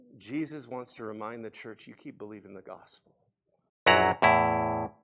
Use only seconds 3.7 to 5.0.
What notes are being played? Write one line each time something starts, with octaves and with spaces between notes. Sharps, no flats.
A#1 F#2 F#3 E4 F#5 A#5
E2 A2 E4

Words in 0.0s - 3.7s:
Jesus wants to remind the church you keep believing the gospel.